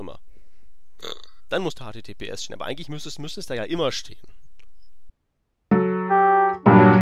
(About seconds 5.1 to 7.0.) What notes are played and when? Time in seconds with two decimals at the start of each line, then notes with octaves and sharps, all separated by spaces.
5.71 F#3 A4
6.10 G4
6.66 G2 A#2 F#3 G3 D4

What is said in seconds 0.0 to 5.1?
immer. Ja. Dann musst du HTTPS stehen. Aber eigentlich müsste es, müsste es da ja immer stehen.